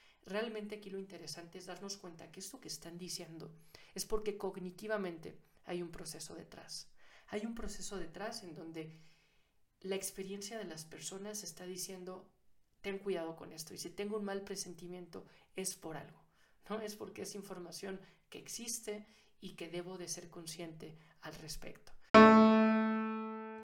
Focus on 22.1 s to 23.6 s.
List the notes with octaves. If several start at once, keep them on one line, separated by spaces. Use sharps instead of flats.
A3